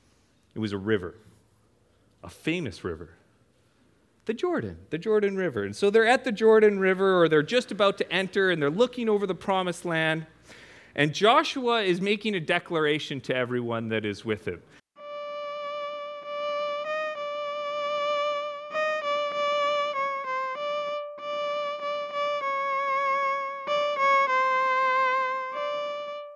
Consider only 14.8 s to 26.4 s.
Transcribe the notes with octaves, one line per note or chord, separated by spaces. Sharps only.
D5
D5
D#5
D5
D#5
D5
D5
C#5
C5
D5
D5
D5
D5
C#5
D5
C#5
C5
D5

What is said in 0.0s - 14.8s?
It was a river, a famous river. The Jordan, the Jordan River. And so they're at the Jordan River, or they're just about to enter, and they're looking over the promised land. And Joshua is making a declaration to everyone that is with him.